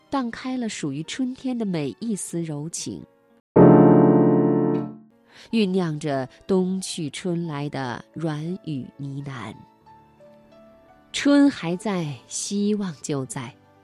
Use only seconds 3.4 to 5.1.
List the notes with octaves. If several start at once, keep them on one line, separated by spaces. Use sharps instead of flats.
C#3 F3 F#3 A3 D4 D#4